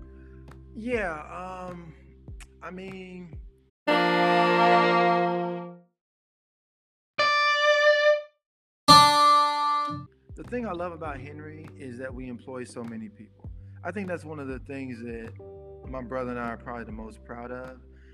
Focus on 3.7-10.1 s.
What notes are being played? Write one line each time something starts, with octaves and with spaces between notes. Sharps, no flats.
F3 A#3 D4
D5
D4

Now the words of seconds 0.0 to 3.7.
Yeah, um, I mean,